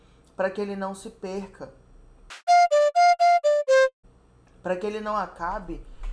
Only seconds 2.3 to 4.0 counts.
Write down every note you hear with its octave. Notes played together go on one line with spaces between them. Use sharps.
F5
D5
F5
F5
D5
C5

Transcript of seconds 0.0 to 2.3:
para que ele não se perca,